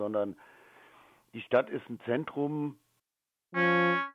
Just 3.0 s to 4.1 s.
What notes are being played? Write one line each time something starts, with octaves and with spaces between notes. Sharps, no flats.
F3 C#4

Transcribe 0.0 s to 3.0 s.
sondern die Stadt ist ein Zentrum,